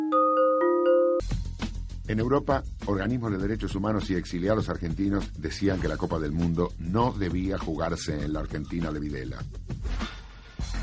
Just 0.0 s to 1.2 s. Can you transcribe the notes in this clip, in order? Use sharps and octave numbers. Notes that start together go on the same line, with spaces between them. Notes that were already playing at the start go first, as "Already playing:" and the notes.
Already playing: D#4
C5 D#6
C5
F4
C5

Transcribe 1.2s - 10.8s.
En Europa, organismos de derechos humanos y exiliados argentinos decían que la Copa del Mundo no debía jugarse en la Argentina de Videla.